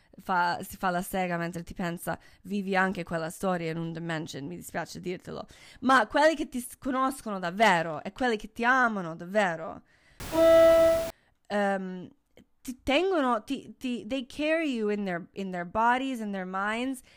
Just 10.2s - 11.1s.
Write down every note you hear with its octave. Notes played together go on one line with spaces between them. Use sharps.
E4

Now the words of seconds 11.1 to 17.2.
um, ti tengono, ti, ti, they carry you in their, in their bodies, in their minds.